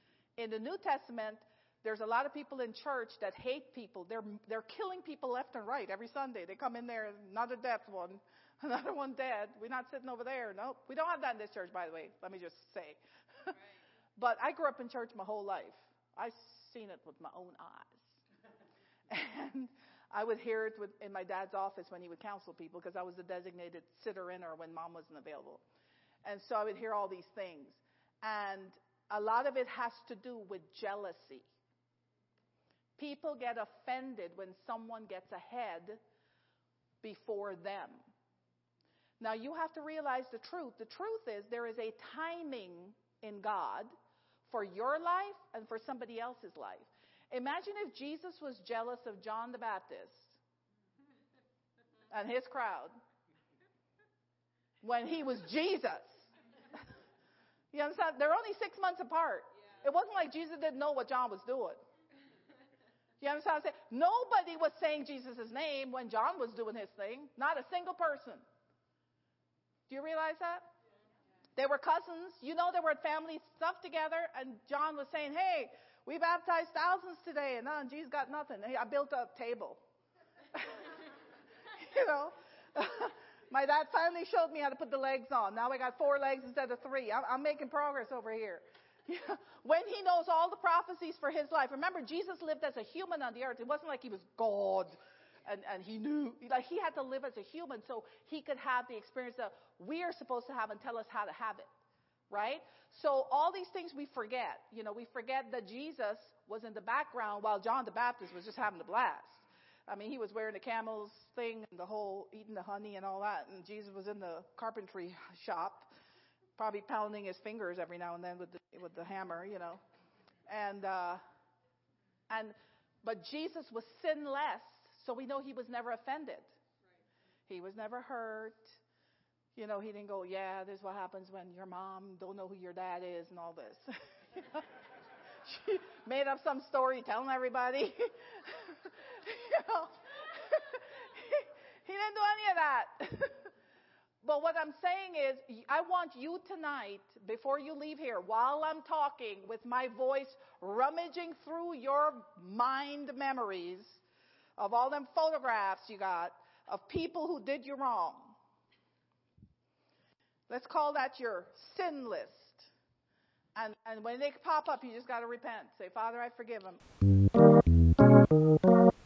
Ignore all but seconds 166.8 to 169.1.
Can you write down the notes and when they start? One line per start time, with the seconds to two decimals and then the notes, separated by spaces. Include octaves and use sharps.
167.02 G2
167.34 D#3 G3 A#3
167.67 E2
167.99 B2 G#3 C#4
168.31 D#3
168.64 F#3 A#3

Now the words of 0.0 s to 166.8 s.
In the New Testament, there's a lot of people in church that hate people. They're, they're killing people left and right every Sunday. They come in there, another death one, another one dead. We're not sitting over there. Nope. We don't have that in this church, by the way. Let me just say. Right. but I grew up in church my whole life. I've seen it with my own eyes. And I would hear it with, in my dad's office when he would counsel people because I was the designated sitter in or when mom wasn't available. And so I would hear all these things. And a lot of it has to do with jealousy. People get offended when someone gets ahead before them. Now you have to realize the truth. The truth is there is a timing in God for your life and for somebody else's life. Imagine if Jesus was jealous of John the Baptist and his crowd when he was Jesus. you understand? They're only six months apart. It wasn't like Jesus didn't know what John was doing. You understand what I'm saying? Nobody was saying Jesus' name when John was doing his thing. Not a single person. Do you realize that? They were cousins. You know they were at family stuff together, and John was saying, Hey, we baptized thousands today, and uh, Jesus got nothing. I built a table. you know? My dad finally showed me how to put the legs on. Now I got four legs instead of three. I'm, I'm making progress over here. when he knows all the prophecies for his life. Remember, Jesus lived as a human on the earth. It wasn't like he was God and, and he knew, like he had to live as a human so he could have the experience that we are supposed to have and tell us how to have it. Right? So all these things we forget. You know, we forget that Jesus was in the background while John the Baptist was just having a blast. I mean, he was wearing the camel's thing and the whole eating the honey and all that, and Jesus was in the carpentry shop probably pounding his fingers every now and then with the with the hammer, you know. And uh and but Jesus was sinless, so we know he was never offended. He was never hurt. You know, he didn't go, "Yeah, this is what happens when your mom don't know who your dad is and all this." she made up some story telling everybody. you know. he didn't do any of that. But what I'm saying is, I want you tonight, before you leave here, while I'm talking with my voice rummaging through your mind memories of all them photographs you got of people who did you wrong. Let's call that your sin list. And, and when they pop up, you just got to repent. Say, Father, I forgive him.